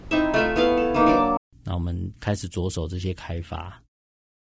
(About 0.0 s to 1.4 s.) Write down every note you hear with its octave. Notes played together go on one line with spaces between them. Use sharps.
C4 D#4 E4 E5
A3 F4 E5
B3 E4 F5
A4
E3 A#3 D#4
F#3 D4 D6